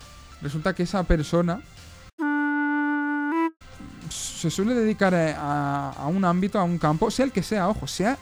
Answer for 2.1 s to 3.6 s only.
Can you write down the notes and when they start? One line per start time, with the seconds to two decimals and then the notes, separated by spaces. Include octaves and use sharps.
2.19 E4
2.22 D4
3.32 E4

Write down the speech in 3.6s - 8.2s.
se suele dedicar a, un ámbito, a un campo, sea el que sea, ojo, sea